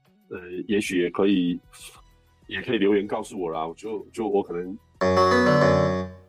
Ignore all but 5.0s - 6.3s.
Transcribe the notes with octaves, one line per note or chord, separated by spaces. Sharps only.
F#2
F#3
B3
D3
F#2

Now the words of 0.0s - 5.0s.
呃也许也可以也可以留言告诉我啦，就就我可能。